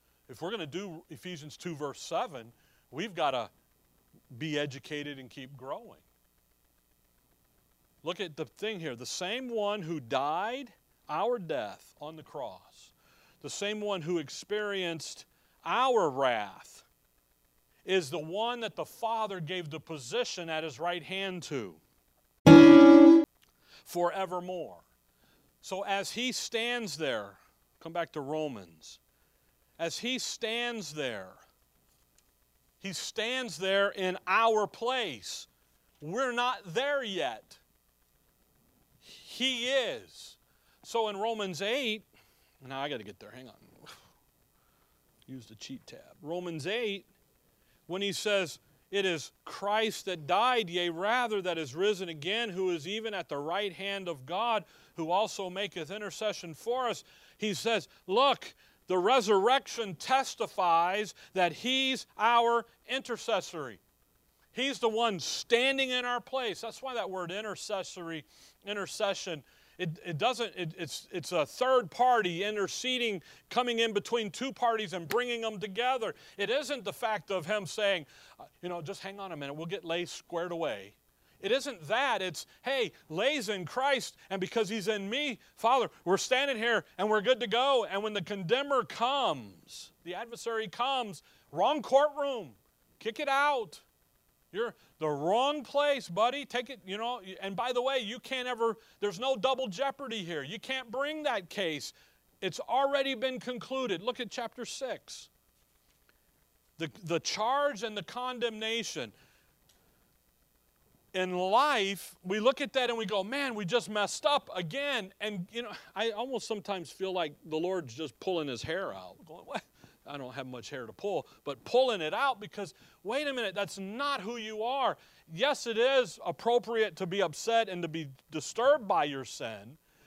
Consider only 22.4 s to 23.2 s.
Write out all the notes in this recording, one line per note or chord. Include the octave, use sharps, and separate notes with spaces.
C#4 D4 E4